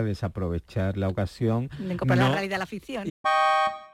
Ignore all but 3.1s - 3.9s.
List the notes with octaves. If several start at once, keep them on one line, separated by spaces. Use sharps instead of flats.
D#5 G5 C#6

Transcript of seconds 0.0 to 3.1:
desaprovechar la ocasión. incorporar la realidad a la ficción.